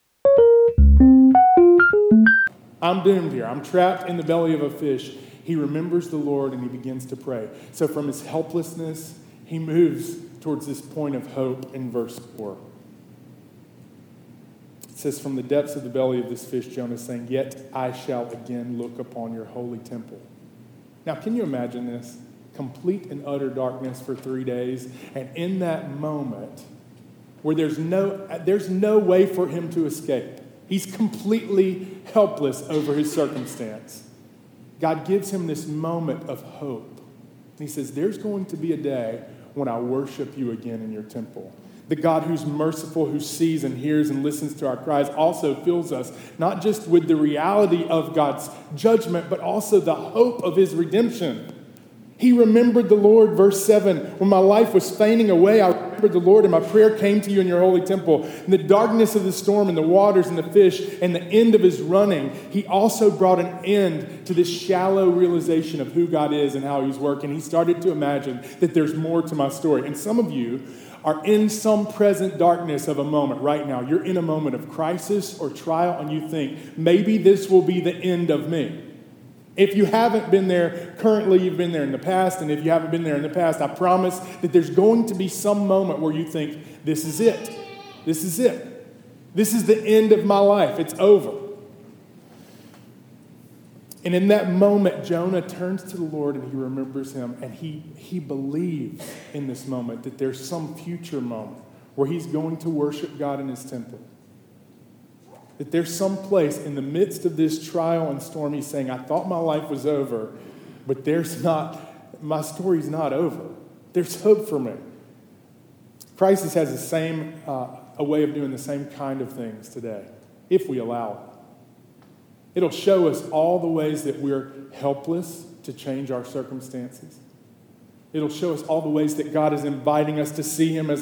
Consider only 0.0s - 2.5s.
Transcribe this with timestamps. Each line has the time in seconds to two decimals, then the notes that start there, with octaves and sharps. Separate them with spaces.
0.25 C#5
0.38 A#4
0.78 C#2
1.00 C4
1.35 F#5
1.57 F4
1.80 F6
1.93 G#4
2.11 A3
2.27 G6